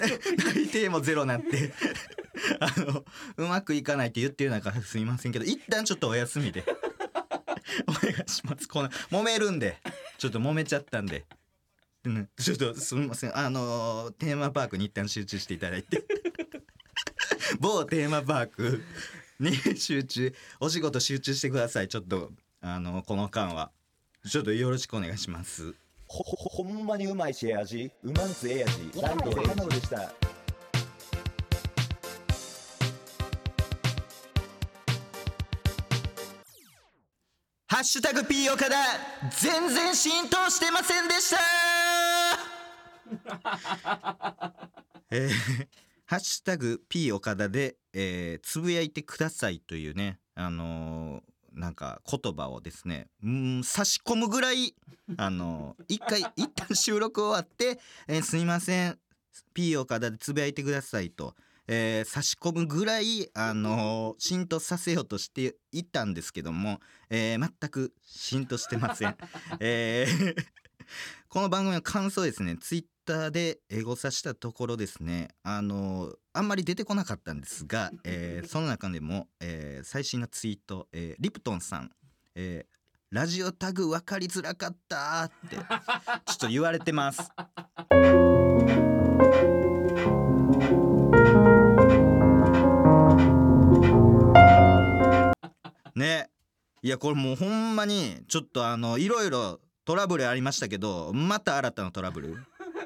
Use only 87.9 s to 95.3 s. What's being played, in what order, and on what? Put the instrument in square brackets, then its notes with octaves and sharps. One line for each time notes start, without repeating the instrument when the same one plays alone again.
[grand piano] F2 C#5
F3
C3
A#3
D#4
F2
C#4 C5
F3
F3
F3
C#2
C3
C#3
F3
C#2
A#1 A#4
G#3
A#4
A#1
F2 C5
D#3
F2
F2
C#4
D#3
F2
C3
F#1
F3
A#1
C4
F#2 F5
F#2
F#2
C4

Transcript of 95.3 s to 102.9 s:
ね。いやこれもうほんまにちょっとあのいろいろトラブルありましたけどまた新たなトラブル？